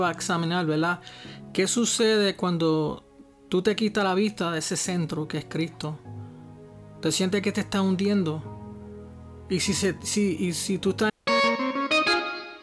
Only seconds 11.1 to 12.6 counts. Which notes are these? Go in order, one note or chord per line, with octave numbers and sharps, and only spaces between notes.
A#3 C#5
A#3
C4
C#4
D#4 D#5
F4 G#4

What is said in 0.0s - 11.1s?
va a examinar, ¿verdad? ¿Qué sucede cuando tú te quitas la vista de ese centro que es Cristo? Te sientes que te está hundiendo. Y si, si, y si tú estás